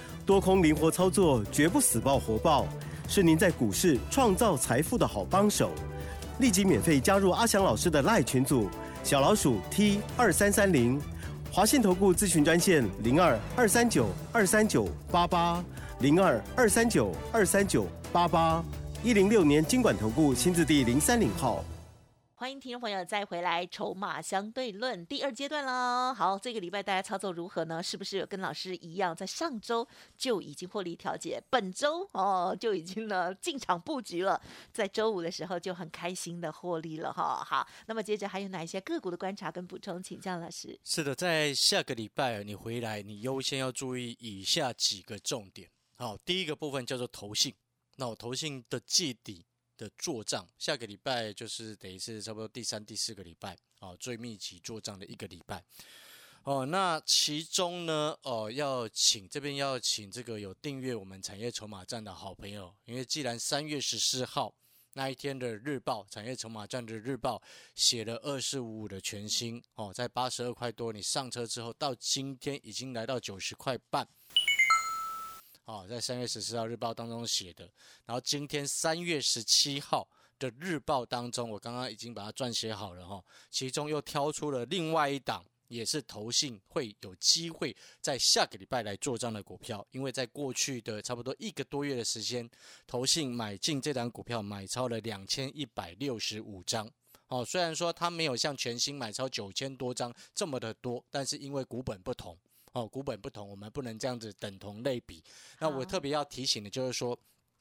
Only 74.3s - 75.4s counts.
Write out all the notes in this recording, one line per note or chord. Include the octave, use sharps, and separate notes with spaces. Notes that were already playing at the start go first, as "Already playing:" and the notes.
F#7
C#7
C7
E6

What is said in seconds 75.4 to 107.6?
哦，在三月十四号日报当中写的，然后今天三月十七号。的日报当中，我刚刚已经把它撰写好了哈，其中又挑出了另外一档，也是投信会有机会在下个礼拜来做账的股票，因为在过去的差不多一个多月的时间，投信买进这档股票买超了两千一百六十五张，哦，虽然说它没有像全新买超九千多张这么的多，但是因为股本不同，哦，股本不同，我们不能这样子等同类比。那我特别要提醒的就是说，